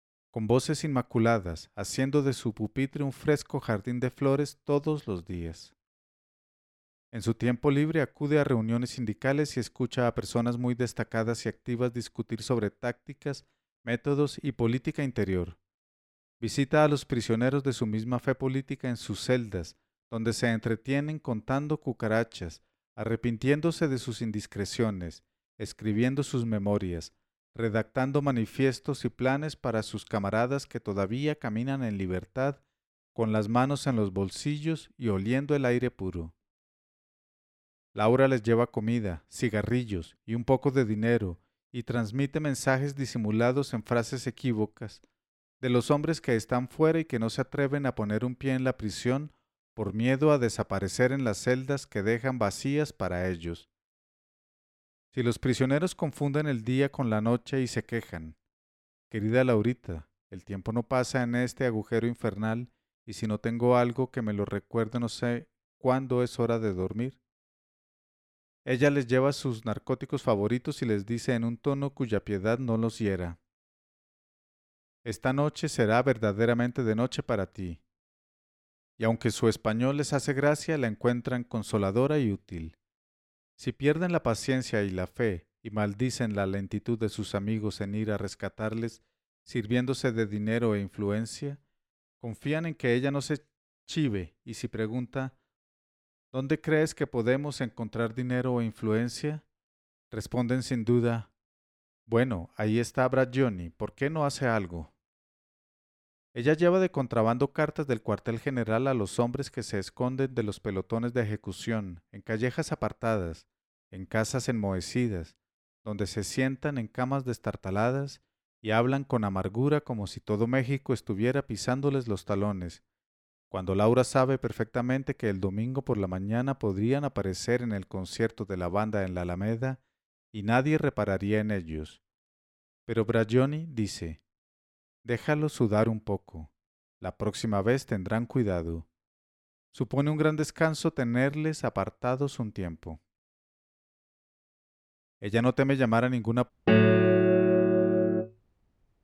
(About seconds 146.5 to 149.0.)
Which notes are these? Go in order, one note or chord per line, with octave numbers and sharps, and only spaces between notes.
A2 F#3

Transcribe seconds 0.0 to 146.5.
con voces inmaculadas, haciendo de su pupitre un fresco jardín de flores todos los días. En su tiempo libre acude a reuniones sindicales y escucha a personas muy destacadas y activas discutir sobre tácticas, métodos y política interior. Visita a los prisioneros de su misma fe política en sus celdas, donde se entretienen contando cucarachas, arrepintiéndose de sus indiscreciones, escribiendo sus memorias, redactando manifiestos y planes para sus camaradas que todavía caminan en libertad, con las manos en los bolsillos y oliendo el aire puro. Laura les lleva comida, cigarrillos y un poco de dinero, y transmite mensajes disimulados en frases equívocas, de los hombres que están fuera y que no se atreven a poner un pie en la prisión por miedo a desaparecer en las celdas que dejan vacías para ellos. Si los prisioneros confunden el día con la noche y se quejan, querida Laurita, el tiempo no pasa en este agujero infernal y si no tengo algo que me lo recuerde no sé cuándo es hora de dormir. Ella les lleva sus narcóticos favoritos y les dice en un tono cuya piedad no los hiera. Esta noche será verdaderamente de noche para ti. Y aunque su español les hace gracia, la encuentran consoladora y útil. Si pierden la paciencia y la fe y maldicen la lentitud de sus amigos en ir a rescatarles, sirviéndose de dinero e influencia, confían en que ella no se chive y si pregunta ¿Dónde crees que podemos encontrar dinero o influencia? Responden sin duda Bueno, ahí está Brad Johnny, ¿por qué no hace algo? Ella lleva de contrabando cartas del cuartel general a los hombres que se esconden de los pelotones de ejecución, en callejas apartadas, en casas enmohecidas, donde se sientan en camas destartaladas y hablan con amargura como si todo México estuviera pisándoles los talones, cuando Laura sabe perfectamente que el domingo por la mañana podrían aparecer en el concierto de la banda en la Alameda y nadie repararía en ellos. Pero Brajoni dice, Déjalo sudar un poco. La próxima vez tendrán cuidado. Supone un gran descanso tenerles apartados un tiempo. Ella no teme llamar a ninguna